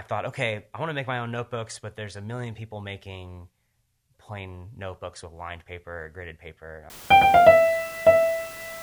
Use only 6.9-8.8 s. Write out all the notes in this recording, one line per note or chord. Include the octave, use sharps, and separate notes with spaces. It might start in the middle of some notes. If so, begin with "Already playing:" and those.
G5
G5
F5
E5
E5